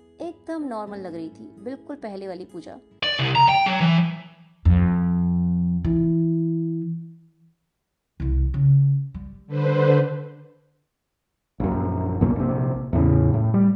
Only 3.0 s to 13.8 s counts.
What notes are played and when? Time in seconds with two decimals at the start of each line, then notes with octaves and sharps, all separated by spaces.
3.03 D5
3.19 C2
3.35 A#5
3.49 G5
3.66 F#3
3.81 E3
4.65 F2
5.85 E3
8.20 C2 E3
8.54 C#3
9.14 G3
9.47 D3 B4 C5
11.60 A#1 F#2
12.21 B1 F#2 B2 A#3
12.36 A#1 C3
12.93 E2 A2 C#3
13.34 A2
13.54 G3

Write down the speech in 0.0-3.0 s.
एकदम नॉर्मल लग रही थी, बिल्कुल पहले वाली पूजा।